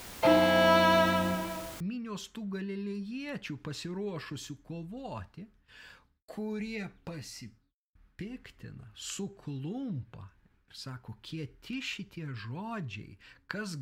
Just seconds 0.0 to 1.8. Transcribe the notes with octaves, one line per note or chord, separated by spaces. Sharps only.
F#2 D#3 D#4 E4 C5 E5